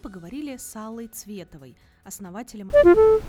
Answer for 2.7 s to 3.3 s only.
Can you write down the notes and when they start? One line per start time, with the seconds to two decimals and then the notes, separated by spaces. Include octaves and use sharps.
2.74 D5
2.85 F4
2.96 A4